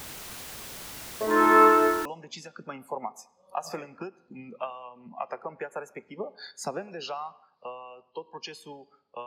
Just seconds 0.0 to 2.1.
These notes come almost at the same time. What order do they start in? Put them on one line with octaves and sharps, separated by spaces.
A3 D#4 F4 A4